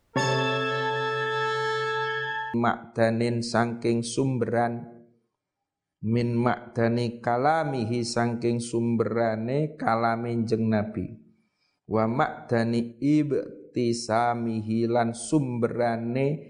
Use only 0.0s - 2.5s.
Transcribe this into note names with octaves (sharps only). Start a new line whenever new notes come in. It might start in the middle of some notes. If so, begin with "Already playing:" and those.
C3 A4 C#5 A5 G#6 A6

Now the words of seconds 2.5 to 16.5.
makdanin saking sumberan. Min makdani kalamihi saking sumberane kalame jeng nabi. Wa makdani ibtisamihi lan sumberane